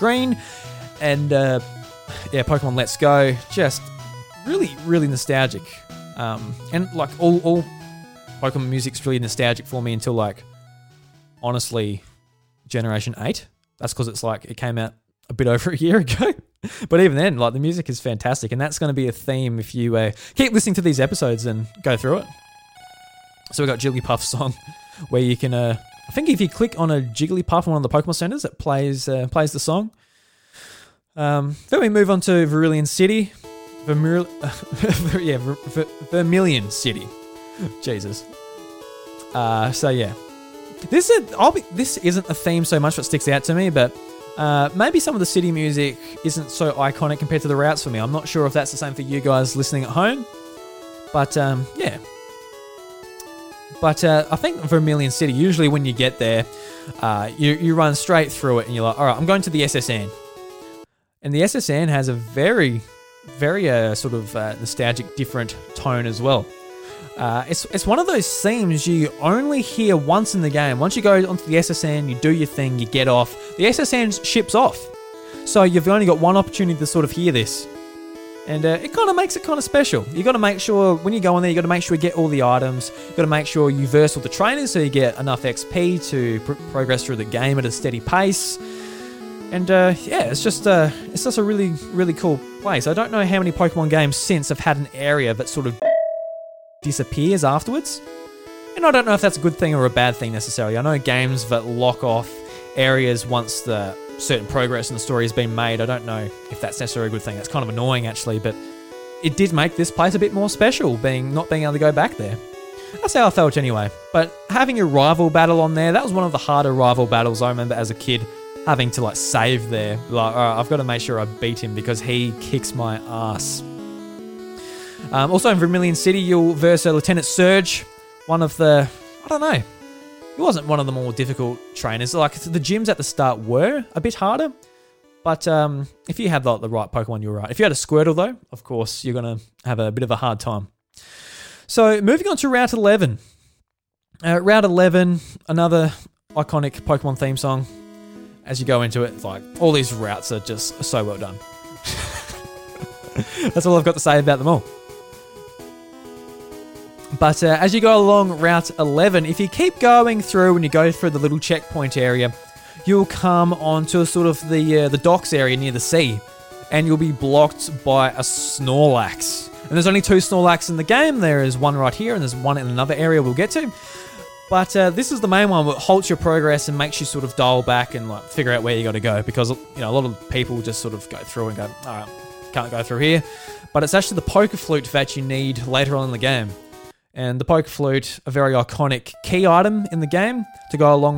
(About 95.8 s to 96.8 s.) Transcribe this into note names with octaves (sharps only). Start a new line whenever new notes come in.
D#5 E5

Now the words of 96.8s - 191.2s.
disappears afterwards. And I don't know if that's a good thing or a bad thing necessarily. I know games that lock off areas once the certain progress in the story has been made. I don't know if that's necessarily a good thing. That's kind of annoying actually, but it did make this place a bit more special, being not being able to go back there. That's how I felt anyway. But having a rival battle on there, that was one of the harder rival battles I remember as a kid having to like save there. Like, I've got to make sure I beat him because he kicks my ass. Um, also in Vermilion City, you'll verse a Lieutenant Surge, one of the I don't know. He wasn't one of the more difficult trainers. Like the gyms at the start were a bit harder, but um, if you had like, the right Pokemon, you're right. If you had a Squirtle though, of course you're gonna have a bit of a hard time. So moving on to Route 11. Uh, Route 11, another iconic Pokemon theme song as you go into it, like all these routes are just so well done. That's all I've got to say about them all. But uh, as you go along Route 11, if you keep going through and you go through the little checkpoint area, you'll come onto sort of the uh, the docks area near the sea, and you'll be blocked by a Snorlax. And there's only two Snorlax in the game. There is one right here, and there's one in another area we'll get to. But uh, this is the main one that halts your progress and makes you sort of dial back and like figure out where you got to go because you know a lot of people just sort of go through and go, all right, can't go through here. But it's actually the Poke Flute that you need later on in the game. And the Poke Flute, a very iconic key item in the game to go along